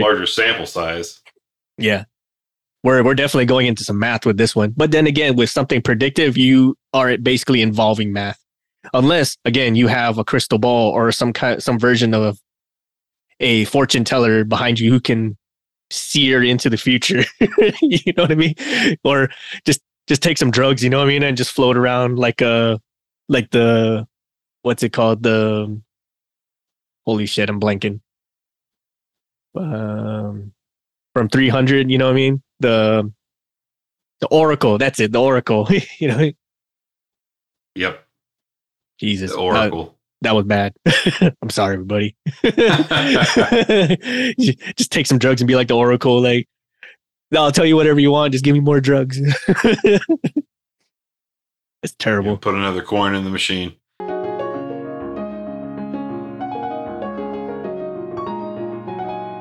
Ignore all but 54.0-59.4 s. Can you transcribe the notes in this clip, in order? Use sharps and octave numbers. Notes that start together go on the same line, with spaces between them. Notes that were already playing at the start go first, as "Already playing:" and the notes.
Already playing: F#3 G#4
D#4 F#4
A#2 G#4
A#2 C#5
C#3
A#3
D#4
C#2
G#3 D#5
D#4
C#3
C#3
G#3
C#4
A#2
A#2
C#3 F#5
A#3 G#5
F#5
D#4
C#2
G#3 C#5
C#4 G#4
C#3 G#4
C#3 A#4
F#3 D#5
D#4
A#2
A#2
C#6
G#3 A#5
D#4
A#2
A#2
F#3 G#5
F#5
D#4
G#5